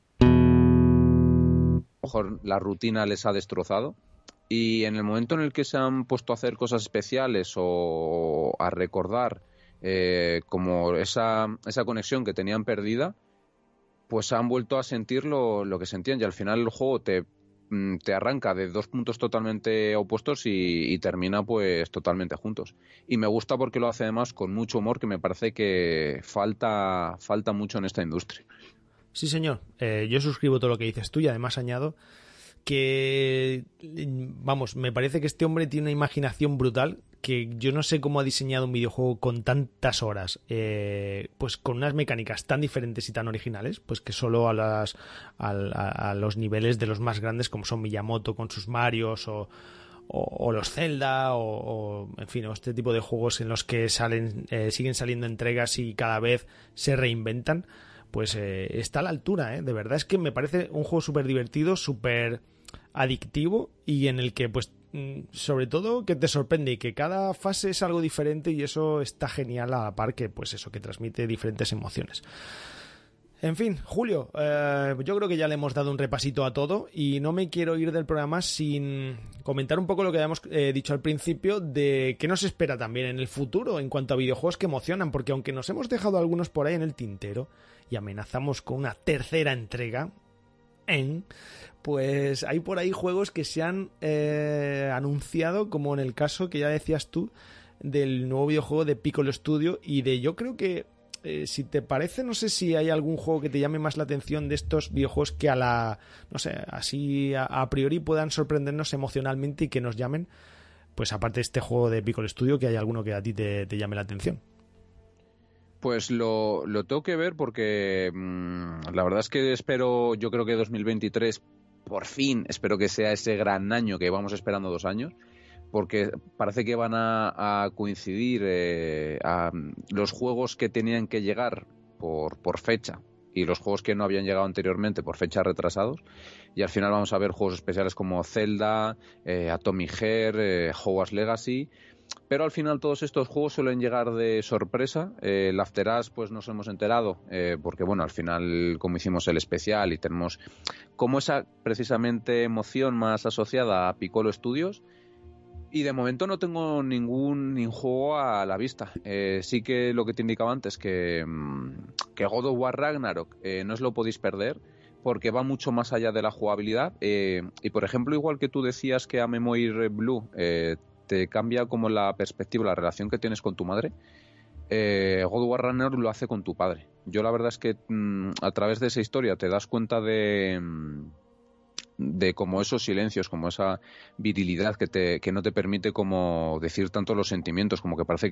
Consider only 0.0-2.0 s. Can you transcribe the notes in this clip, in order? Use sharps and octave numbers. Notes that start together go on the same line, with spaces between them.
E2 B2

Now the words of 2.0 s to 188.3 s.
mejor la rutina les ha destrozado. Y en el momento en el que se han puesto a hacer cosas especiales o a recordar eh, como esa, esa conexión que tenían perdida, pues han vuelto a sentir lo, lo que sentían y al final el juego te, mm, te arranca de dos puntos totalmente opuestos y, y termina pues totalmente juntos. Y me gusta porque lo hace además con mucho humor que me parece que falta, falta mucho en esta industria. Sí, señor. Eh, yo suscribo todo lo que dices tú y además añado que, vamos, me parece que este hombre tiene una imaginación brutal que yo no sé cómo ha diseñado un videojuego con tantas horas, eh, pues con unas mecánicas tan diferentes y tan originales, pues que solo a, las, al- a, a los niveles de los más grandes como son Miyamoto con sus Marios o, o, los Zelda o, en fin, este tipo de juegos en los que salen eh, siguen saliendo entregas y cada vez se reinventan, pues eh, está a la altura, ¿eh? De verdad es que me parece un juego súper divertido, súper adictivo y en el que pues mm, sobre todo que te sorprende y que cada fase es algo diferente y eso está genial a la par que pues eso que transmite diferentes emociones. En fin, Julio, eh, yo creo que ya le hemos dado un repasito a todo y no me quiero ir del programa sin comentar un poco lo que habíamos eh, dicho al principio de qué nos espera también en el futuro en cuanto a videojuegos que emocionan, porque aunque nos hemos dejado algunos por ahí en el tintero y amenazamos con una tercera entrega, en, pues hay por ahí juegos que se han eh, anunciado, como en el caso que ya decías tú, del nuevo videojuego de Piccolo Studio y de yo creo que eh, si te parece, no sé si hay algún juego que te llame más la atención de estos videojuegos que a la, no sé, así a, priori puedan sorprendernos emocionalmente y que nos llamen, pues aparte de este juego de Piccolo Studio, que hay alguno que a ti te, llame la atención. Pues lo, lo tengo que ver porque mmm, la verdad es que espero, yo creo que 2023, por fin, espero que sea ese gran año que vamos esperando dos años, porque parece que van a, a coincidir eh, a, los juegos que tenían que llegar por, por fecha y los juegos que no habían llegado anteriormente por fechas retrasados. Y al final vamos a ver juegos especiales como Zelda, eh, Atomic Heart, eh, Hogwarts Legacy. Pero al final todos estos juegos suelen llegar de sorpresa. Eh, el After Us, pues nos hemos enterado, eh, porque bueno, al final como hicimos el especial y tenemos como esa precisamente emoción más asociada a Piccolo Studios. Y de momento no tengo ningún, ningún juego a la vista. Eh, sí que lo que te indicaba antes, que, que God of War Ragnarok eh, no os lo podéis perder porque va mucho más allá de la jugabilidad. Eh, y por ejemplo, igual que tú decías que a Memoir Blue te cambia como la perspectiva, la relación que tienes con tu madre, eh, God War Ragnarok lo hace con tu padre. Yo la verdad es que mmm, a través de esa historia te das cuenta de... De como esos silencios, como esa virilidad que, te, que no te permite como decir tanto los sentimientos, como que parece